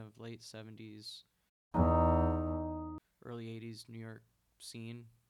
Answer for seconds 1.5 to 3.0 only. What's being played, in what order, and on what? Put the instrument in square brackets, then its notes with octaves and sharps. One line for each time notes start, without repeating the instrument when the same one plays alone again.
[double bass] E2 [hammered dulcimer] D#4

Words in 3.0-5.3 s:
early eighties New York scene,